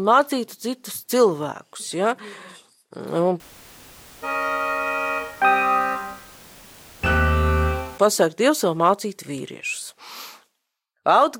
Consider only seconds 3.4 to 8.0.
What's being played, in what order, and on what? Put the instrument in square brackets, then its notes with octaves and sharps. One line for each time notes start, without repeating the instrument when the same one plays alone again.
[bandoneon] C#4 A#4 D#5
[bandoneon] G3 C4 G4 [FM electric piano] G5 D#6
[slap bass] D#2 [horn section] A3 G4 [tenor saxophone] C4 [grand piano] F#6 E7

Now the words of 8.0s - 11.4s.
pasaka, Dievs vēl mācīt vīriešus. Kaut